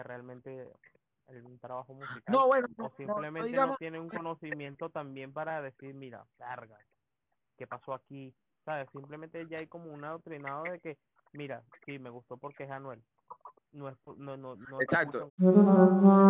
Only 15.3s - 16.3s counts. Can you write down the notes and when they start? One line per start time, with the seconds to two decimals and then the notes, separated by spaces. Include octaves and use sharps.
15.39 F#3
15.53 G#3
15.65 G3
15.76 F#3
15.98 G3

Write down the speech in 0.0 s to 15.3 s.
realmente el trabajo musical. No, bueno, o no, simplemente no, tiene un conocimiento también para decir, mira, carga, ¿qué pasó aquí? ¿Sabes? Simplemente ya hay como un adoctrinado de que, mira, sí, me gustó porque es Anuel. No es, no, no, no Exacto,